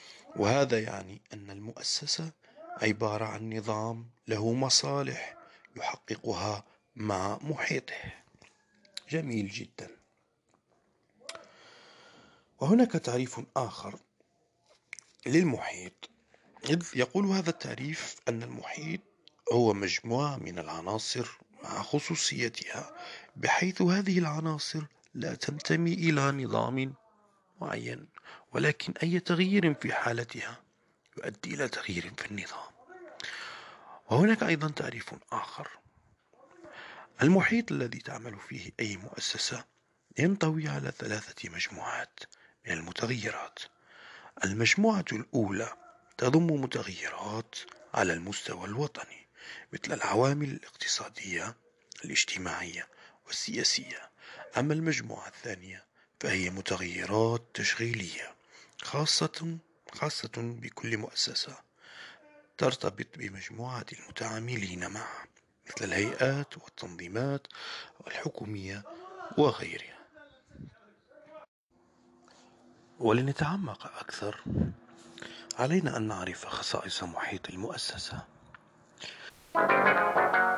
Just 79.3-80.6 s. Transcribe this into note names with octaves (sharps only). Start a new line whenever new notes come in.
G1 G#3 E4
G1 G3 C4 F4 G5
G1 F3 G#3 C#4 G#4 F#5
F3 G#3
F#2 A#2 C#3 F#3 D4
F#3 A#3 F5 F#5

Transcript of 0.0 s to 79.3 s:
وهذا يعني أن المؤسسة عبارة عن نظام له مصالح يحققها مع محيطه. جميل جدا. وهناك تعريف آخر للمحيط. إذ يقول هذا التعريف أن المحيط هو مجموعة من العناصر مع خصوصيتها بحيث هذه العناصر لا تنتمي إلى نظام معين ولكن أي تغيير في حالتها يؤدي إلى تغيير في النظام. وهناك أيضا تعريف آخر. المحيط الذي تعمل فيه أي مؤسسة ينطوي على ثلاثة مجموعات من المتغيرات. المجموعة الأولى تضم متغيرات على المستوى الوطني مثل العوامل الاقتصادية الاجتماعية والسياسية. أما المجموعة الثانية فهي متغيرات تشغيلية خاصة خاصة بكل مؤسسة ترتبط بمجموعة المتعاملين معها مثل الهيئات والتنظيمات الحكومية وغيرها. ولنتعمق أكثر علينا أن نعرف خصائص محيط المؤسسة.